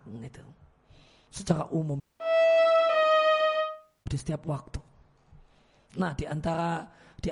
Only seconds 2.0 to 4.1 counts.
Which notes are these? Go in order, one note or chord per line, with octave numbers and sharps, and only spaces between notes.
E5
D#5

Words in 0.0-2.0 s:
gitu. Secara umum